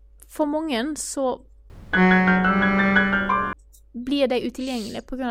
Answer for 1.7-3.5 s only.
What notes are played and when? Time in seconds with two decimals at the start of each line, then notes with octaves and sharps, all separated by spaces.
1.93 F#3 F#6 G#6
2.11 F#6 G#6
2.27 F6 G6
2.44 G3 E6 F#6
2.61 F#6 G#6
2.78 G6 A6
2.96 F#6 G#6
3.12 F6 G6
3.29 C6 D6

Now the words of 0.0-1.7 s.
for mange så